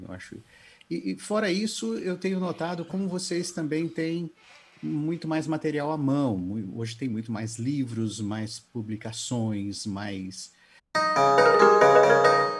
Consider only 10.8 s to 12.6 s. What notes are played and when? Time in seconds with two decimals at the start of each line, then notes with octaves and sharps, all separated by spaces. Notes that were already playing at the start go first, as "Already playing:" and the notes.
10.95 D#4
11.16 C#3
11.38 D#4 B4
11.46 A#4
11.54 G#4
11.60 G#3 G4 A#4
11.81 C#3 B4 D#5
11.95 B4 D#5
12.03 C#3
12.10 A#4 C#5
12.24 D#4 B4 D#5